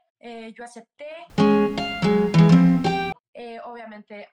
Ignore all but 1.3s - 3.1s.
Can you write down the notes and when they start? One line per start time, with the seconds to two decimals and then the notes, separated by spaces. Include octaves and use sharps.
1.38 G#3 C#4
1.78 F5
2.02 F#3 G#3
2.34 E3 G#3
2.49 F3 C4
2.84 G4 G5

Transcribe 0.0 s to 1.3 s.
eh, yo acepté,